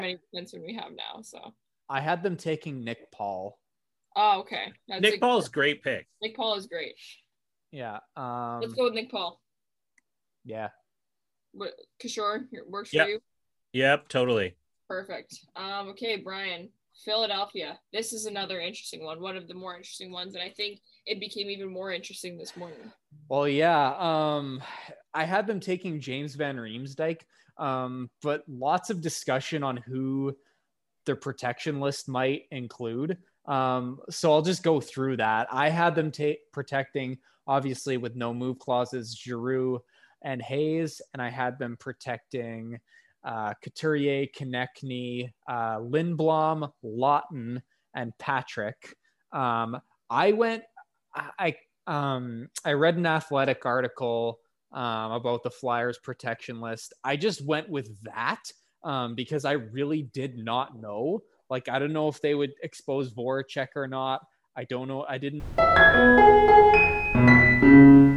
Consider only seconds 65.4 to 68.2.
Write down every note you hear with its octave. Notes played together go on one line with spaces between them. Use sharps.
E5
G#6
B3
G#4
G#4
D#7
B2
B6
C#3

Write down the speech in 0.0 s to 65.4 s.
many defensemen we have now. So, I had them taking Nick Paul. oh, okay. That's Nick a- Paul's great pick. Nick Paul is great. Yeah. Um. Let's go with Nick Paul. Yeah. What Kishore here- works for you? Yep, totally. Perfect. Um, okay, Brian, Philadelphia. This is another interesting one, one of the more interesting ones, and I think it became even more interesting this morning. Well, yeah. Um, I had them taking James Van Riemsdyk, um, but lots of discussion on who their protection list might include. Um, so I'll just go through that. I had them take protecting, obviously, with no move clauses, Giroux and Hayes, and I had them protecting uh, Couturier, Konecny, uh, Lindblom, Laughton, and Patrick. Um, I went, I, um, I read an athletic article um, about the Flyers protection list. I just went with that um, because I really did not know. Like, I don't know if they would expose Voracek or not. I don't know. I didn't